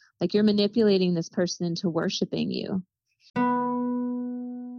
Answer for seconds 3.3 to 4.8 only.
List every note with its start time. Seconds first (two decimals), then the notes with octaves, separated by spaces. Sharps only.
3.36 B3